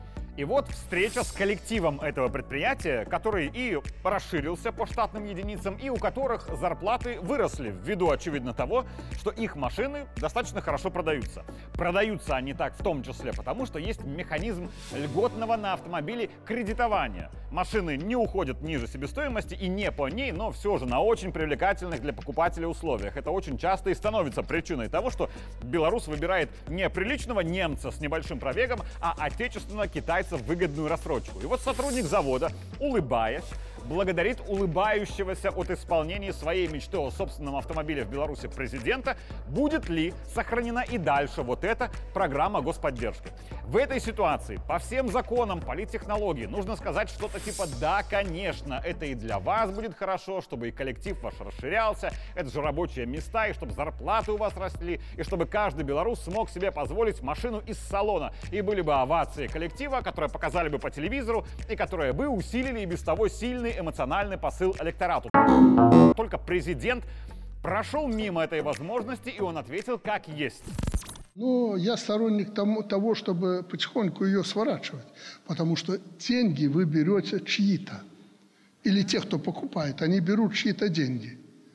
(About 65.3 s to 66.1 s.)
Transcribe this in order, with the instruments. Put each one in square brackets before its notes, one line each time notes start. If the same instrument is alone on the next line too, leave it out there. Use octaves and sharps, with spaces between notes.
[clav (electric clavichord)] A3 C#4 D#4
[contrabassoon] C2
G#1
[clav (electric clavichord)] A#2
[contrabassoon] E2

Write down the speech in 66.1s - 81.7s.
Только президент прошел мимо этой возможности, и он ответил как есть. Ну, я сторонник тому, того, чтобы потихоньку ее сворачивать, потому что деньги вы берете чьи-то. Или те, кто покупает, они берут чьи-то деньги.